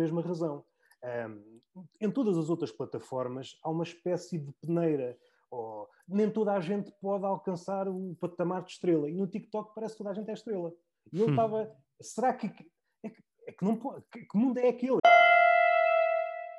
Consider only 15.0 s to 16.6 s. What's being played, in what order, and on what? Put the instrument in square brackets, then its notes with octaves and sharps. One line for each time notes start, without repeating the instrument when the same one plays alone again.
[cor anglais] E5 [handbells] F5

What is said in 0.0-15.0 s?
mesma razão. Um, em todas as outras plataformas há uma espécie de peneira, nem toda a gente pode alcançar o patamar de estrela, e no TikTok parece que toda a gente é estrela. E ele Hum. estava, será que é que, é que não pode, que, que mundo é aquele?